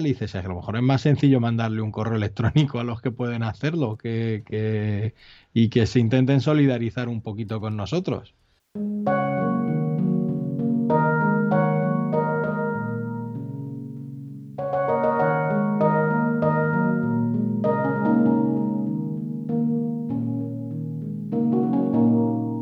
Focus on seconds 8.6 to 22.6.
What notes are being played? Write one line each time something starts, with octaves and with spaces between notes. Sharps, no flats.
G#3
C#3 C#5 F#5
F#3 A#3
D#3
F#3 A#3
C#3
A#3
D#3 A#4 D#5
G#3
D#3 C#5 F#5
F#3 A#3
D#3 A#4 D#5
G#3 A#4 D#5
A#2
A#3
C#3
A#3
C#3
G#3
C#3 C#5 F#5
C#5 F#5
A#3 A#4 D#5
A#4 D#5
D#3 C#5 F#5
G#3
D#3 A#4 D#5
A#3
D#3 A#4 D#5
F#3 A#3
A#2
G#3
C#3 A#4 D#5
C#4
G#3
A#3 D#4
C#3 C#4
G#3
D#3
A#3
D#3 A#3
G#3
A#2 C#4
A#3
D#3
G#3
C#3 A#3 D#4
C#4 F#4
F#3 A#3
C#4
A#2 A#3 D#4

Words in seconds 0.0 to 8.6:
y dices, a lo mejor es más sencillo mandarle un correo electrónico a los que pueden hacerlo que, y que se intenten solidarizar un poquito con nosotros.